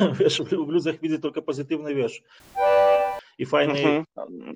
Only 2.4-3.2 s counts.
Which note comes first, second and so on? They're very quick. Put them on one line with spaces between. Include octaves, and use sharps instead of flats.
G5 B4 D5 A5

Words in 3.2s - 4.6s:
i fajne. Mm -hmm.